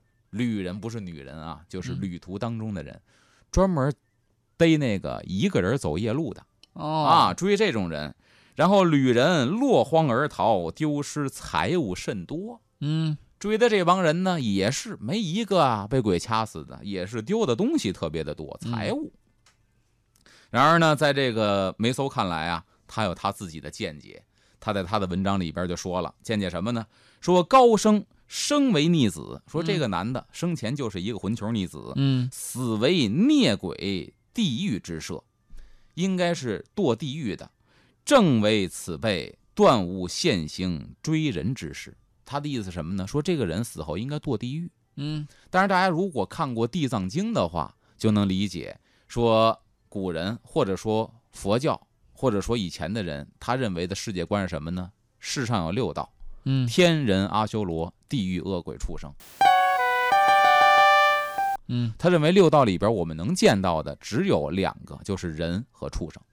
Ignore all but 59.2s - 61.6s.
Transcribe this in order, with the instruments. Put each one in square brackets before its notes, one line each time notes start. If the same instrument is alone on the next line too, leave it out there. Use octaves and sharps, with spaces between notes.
[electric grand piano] G5
[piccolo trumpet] C#5 [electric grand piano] F#5
[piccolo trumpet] B4
[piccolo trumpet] D5 [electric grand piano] G5
[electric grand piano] G5
F#5
G5
G5
G5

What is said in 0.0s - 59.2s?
旅人不是女人啊，就是嗯旅途当中的人，专门逮那个一个人走夜路的。哦啊，追这种人，然后旅人落荒而逃，丢失财物甚多。嗯追的这帮人呢，也是没一个啊被鬼掐死的，也是丢的东西特别的多，财物。然而呢，在这个梅搜看来啊，他有他自己的见解。他在他的文章里边就说了，见解什么呢？说高升生为逆子，说这个男的生前就是一个混球逆子，嗯死为孽鬼地狱之设，应该是堕地狱的，正为此辈断物现行追人之事。他的意思是什么呢？说这个人死后应该堕地狱。嗯但是，大家如果看过《地藏经》的话，就能理解，说古人或者说佛教或者说以前的人，他认为的世界观是什么呢？世上有六道，嗯天人阿修罗、地狱恶鬼畜生。